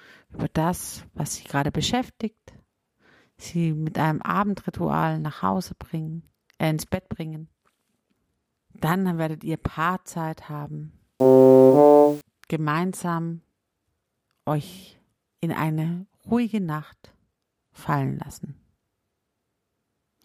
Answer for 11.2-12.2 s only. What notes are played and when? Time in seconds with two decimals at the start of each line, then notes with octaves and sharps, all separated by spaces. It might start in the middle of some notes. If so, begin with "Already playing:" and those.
Already playing: C3
11.73 D3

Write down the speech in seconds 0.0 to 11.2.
über das, was sie gerade beschäftigt, sie mit einem Abendritual nach Hause bringen, äh, ins Bett bringen. Dann werdet ihr Paarzeit haben,